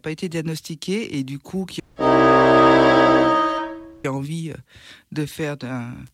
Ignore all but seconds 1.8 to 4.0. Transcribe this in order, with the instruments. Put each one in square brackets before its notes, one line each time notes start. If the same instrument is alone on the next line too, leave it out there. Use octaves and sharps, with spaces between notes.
[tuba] C2 [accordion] D#4 D#5 [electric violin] E4 C#5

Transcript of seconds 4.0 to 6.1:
a envie de faire d'un-